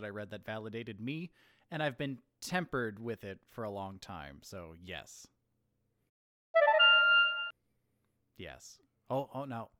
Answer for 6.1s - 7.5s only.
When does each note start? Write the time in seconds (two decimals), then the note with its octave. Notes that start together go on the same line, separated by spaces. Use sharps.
6.55 E5
6.61 D5
6.67 A5
6.73 D#5
6.79 F6